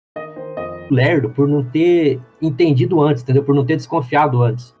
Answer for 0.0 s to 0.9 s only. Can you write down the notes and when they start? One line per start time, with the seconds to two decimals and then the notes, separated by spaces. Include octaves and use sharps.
0.16 D#3 D#5
0.36 D#3 C5
0.57 F2 D#5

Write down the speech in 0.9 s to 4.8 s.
lerdo por não ter entendido antes, entendeu? Por não ter desconfiado antes.